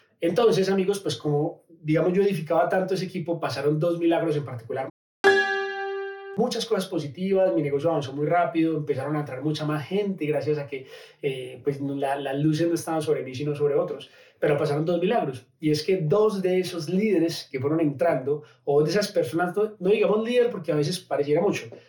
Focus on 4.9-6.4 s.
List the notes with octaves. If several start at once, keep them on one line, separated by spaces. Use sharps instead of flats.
G4 G#6